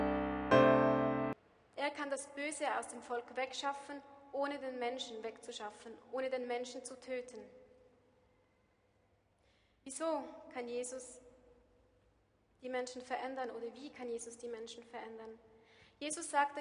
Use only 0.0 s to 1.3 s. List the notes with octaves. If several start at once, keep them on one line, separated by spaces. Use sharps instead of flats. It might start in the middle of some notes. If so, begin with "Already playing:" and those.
Already playing: C2 C3 G3 D4 A4
C3 A3 D4 C5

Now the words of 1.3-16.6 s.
Er kann das Böse aus dem Volk wegschaffen, ohne den Menschen wegzuschaffen, ohne den Menschen zu töten. Wieso kann Jesus die Menschen verändern oder wie kann Jesus die Menschen verändern? Jesus sagte